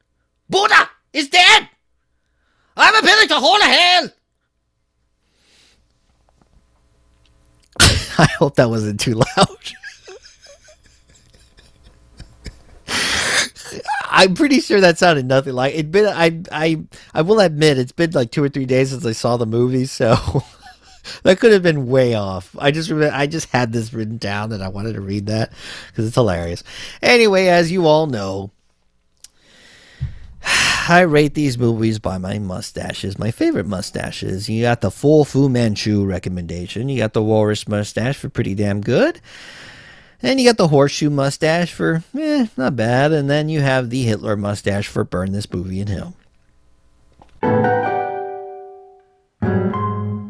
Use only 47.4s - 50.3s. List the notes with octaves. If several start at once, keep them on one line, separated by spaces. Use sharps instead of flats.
A2 C#3 E3 B3 A4
B4 F#5 G5 A#5
G4 D5 F#5 G5
G#2 B2 E3 F#3 G3
G#2 C6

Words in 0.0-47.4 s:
Buddha is dead. I'm appealing to whole of hell. I hope that wasn't too loud. I'm pretty sure that sounded nothing like it. Been I I I will admit it's been like two or three days since I saw the movie, so that could have been way off. I just remember, I just had this written down and I wanted to read that because it's hilarious. Anyway, as you all know, I rate these movies by my mustaches, my favorite mustaches. You got the full Fu Manchu recommendation. You got the Walrus mustache for pretty damn good. And you got the horseshoe mustache for, eh, not bad. And then you have the Hitler mustache for burn this movie in hell.